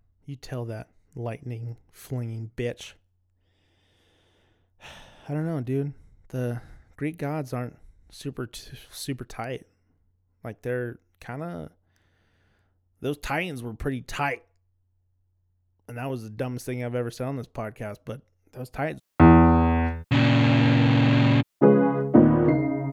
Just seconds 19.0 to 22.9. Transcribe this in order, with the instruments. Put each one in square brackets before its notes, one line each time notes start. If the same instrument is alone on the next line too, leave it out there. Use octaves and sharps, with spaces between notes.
[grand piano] E2
[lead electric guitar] A#2 C#3
[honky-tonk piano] C#3 F3 G#3 C#4 G#4 B4
D#2 A#2 B3 C4 D#4
C#3 D#4 C7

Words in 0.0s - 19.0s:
you tell that lightning flinging bitch. I don't know, dude. The Greek gods aren't super t- super tight. Like they're kind of those Titans were pretty tight. And that was the dumbest thing I've ever said on this podcast, but those Titans